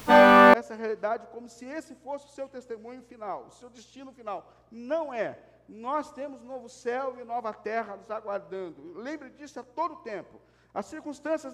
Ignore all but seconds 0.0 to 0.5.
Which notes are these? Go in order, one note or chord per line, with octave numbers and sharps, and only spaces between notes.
G3 B3 D4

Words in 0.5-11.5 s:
essa realidade, como se esse fosse o seu testemunho final, o seu destino final. Não é. Nós temos novo céu e nova terra nos aguardando. Lembre disso a todo tempo. As circunstâncias